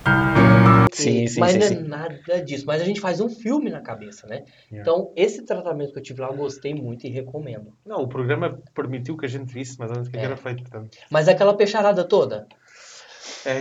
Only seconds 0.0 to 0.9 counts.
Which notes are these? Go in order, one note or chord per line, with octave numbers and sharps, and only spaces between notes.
C2 F6 G6
A#2 F#3 A#3 C#4
D6 E6